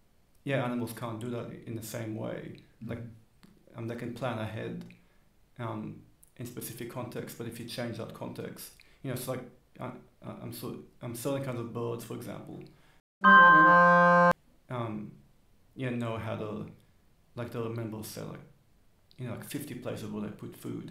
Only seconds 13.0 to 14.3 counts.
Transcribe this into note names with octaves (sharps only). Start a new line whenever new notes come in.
G3 C6 D#6 G6
F3
D#3
F3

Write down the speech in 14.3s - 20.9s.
um, yeah, know how to like they'll remember say like you know like 50 places where they put food